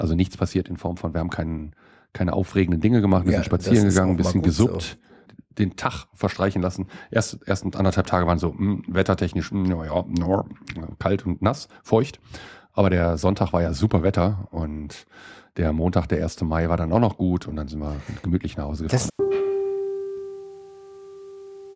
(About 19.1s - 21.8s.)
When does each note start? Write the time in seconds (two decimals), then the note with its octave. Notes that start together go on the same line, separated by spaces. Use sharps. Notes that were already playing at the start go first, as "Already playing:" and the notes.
19.19 G4